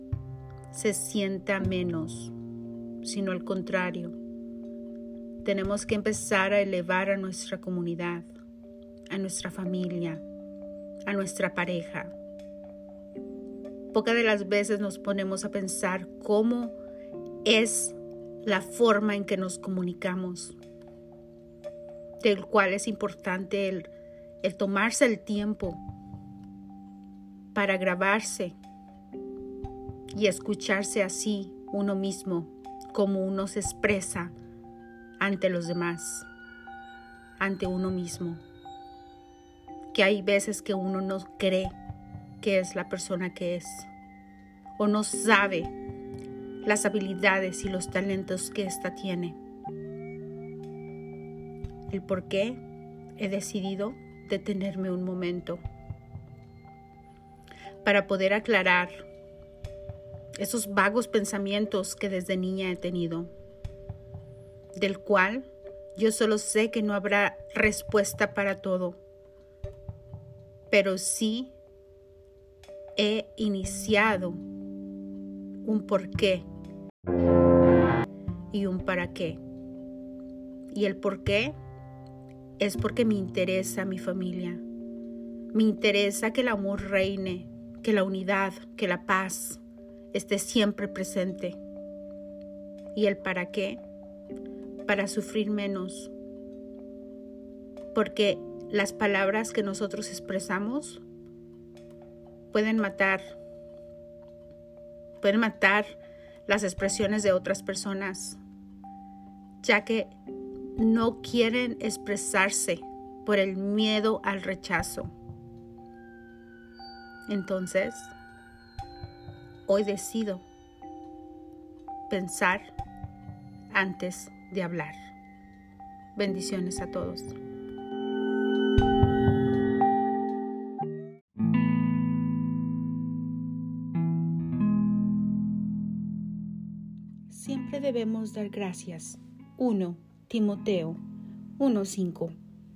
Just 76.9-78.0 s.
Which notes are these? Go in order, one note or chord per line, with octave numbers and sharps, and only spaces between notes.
F2 A#2
D3
C3
A2
A#2
C3
A#2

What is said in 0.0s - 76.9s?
se sienta menos, sino al contrario. Tenemos que empezar a elevar a nuestra comunidad, a nuestra familia, a nuestra pareja, Pocas de las veces nos ponemos a pensar cómo es la forma en que nos comunicamos, del cual es importante el, el tomarse el tiempo para grabarse y escucharse así uno mismo, como uno se expresa ante los demás, ante uno mismo. Que hay veces que uno no cree que es la persona que es o no sabe las habilidades y los talentos que ésta tiene. El por qué he decidido detenerme un momento para poder aclarar esos vagos pensamientos que desde niña he tenido, del cual yo solo sé que no habrá respuesta para todo, pero sí he iniciado un por qué